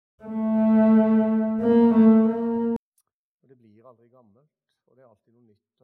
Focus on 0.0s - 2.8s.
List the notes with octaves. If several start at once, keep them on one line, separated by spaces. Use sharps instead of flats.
A3
A#3
A3
A#3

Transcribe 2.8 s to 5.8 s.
Og det blir aldri gammelt. Og det er alltid noe nytt